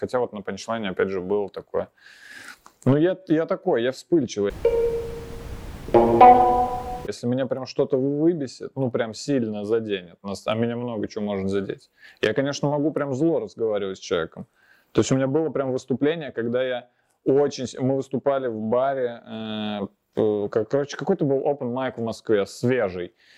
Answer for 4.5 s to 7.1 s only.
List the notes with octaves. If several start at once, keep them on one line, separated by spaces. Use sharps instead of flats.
A#4
A#2
B3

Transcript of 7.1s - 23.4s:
Если меня прям что-то выбесит, ну, прям сильно заденет, а меня много чего может задеть. Я, конечно, могу прям зло разговаривать с человеком. То есть у меня было прям выступление, когда я очень... Мы выступали в баре, э, короче, какой-то был open mic в Москве, свежий,